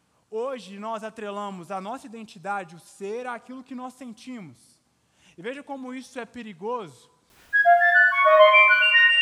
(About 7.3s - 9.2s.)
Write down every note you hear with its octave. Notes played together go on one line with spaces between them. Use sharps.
G#6
F5
A6
F#6
C#6
D#5
C6
D7
F#6
F7
A#6
F7